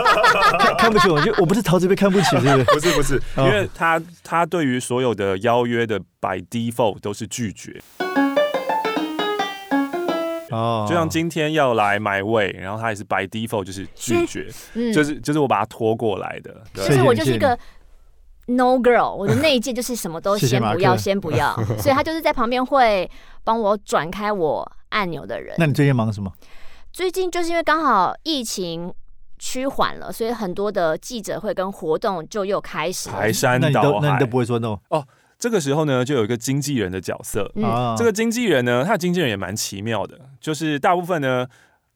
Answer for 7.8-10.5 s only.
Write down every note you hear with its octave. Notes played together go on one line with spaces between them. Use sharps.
F#4
C#4
D5
C5
A5
A4
D#4
G#4
G4
C#4
F4
E4